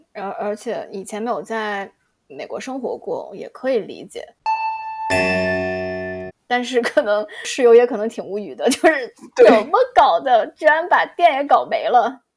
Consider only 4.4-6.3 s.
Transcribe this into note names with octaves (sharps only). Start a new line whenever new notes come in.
A5
F#2 A5 A6